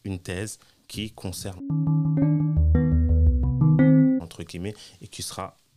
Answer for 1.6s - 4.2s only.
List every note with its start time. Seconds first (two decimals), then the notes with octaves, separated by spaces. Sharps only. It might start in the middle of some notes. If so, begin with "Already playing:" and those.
Already playing: C#4
1.70 D#3
1.87 D#3
2.05 D#3
2.17 C#4
2.22 D#3 D4
2.40 D#3
2.57 D#2
2.75 D#3 B3
2.92 D#2
3.09 D#2
3.27 C2
3.43 C3
3.61 D#3
3.79 D#3 C4